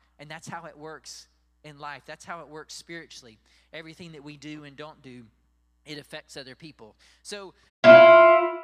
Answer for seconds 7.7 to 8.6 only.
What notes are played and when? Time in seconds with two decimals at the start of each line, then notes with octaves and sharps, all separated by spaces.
7.84 E4 F4